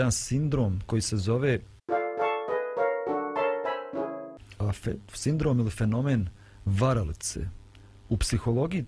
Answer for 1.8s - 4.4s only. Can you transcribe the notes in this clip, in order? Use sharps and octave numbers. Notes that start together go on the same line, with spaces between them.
F4 A4 D5 F5
A4 D5 F5 A5 C#6
G#4 B4 D#5
A#4 C#5 F5
D4 F#4 A4
A#4 C#5 E5 A5 C6
C5 E5 G#5 B5
C#4 E4 G#4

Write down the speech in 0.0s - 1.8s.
jedan sindrom koji se zove